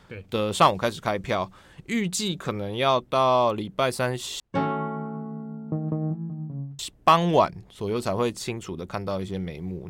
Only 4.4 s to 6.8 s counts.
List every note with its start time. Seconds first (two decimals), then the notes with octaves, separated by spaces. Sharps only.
4.54 D#3 A3 C#4 F#4 C#5
5.72 D#3
5.92 D#3
6.11 E3
6.30 D#3
6.50 C#3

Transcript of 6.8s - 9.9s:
傍晚左右才会清楚的看到一些眉目。